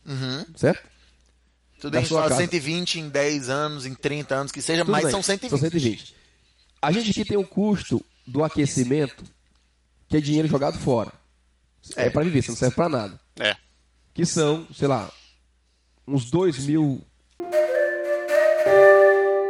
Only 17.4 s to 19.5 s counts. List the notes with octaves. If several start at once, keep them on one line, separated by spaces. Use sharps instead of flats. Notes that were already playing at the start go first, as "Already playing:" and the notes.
Already playing: F4
D#5
C5
D5
D5
D5
D#5
D#5
G4 D5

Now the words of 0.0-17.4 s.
Uhum. Certo? Tudo bem, só 120 em 10 anos, em 30 anos, que seja, Tudo mas bem. são 120. São 120. A gente aqui tem o custo do aquecimento, que é dinheiro jogado fora. É, é para viver, isso não serve para nada. É. Que são, sei lá, uns 2 mil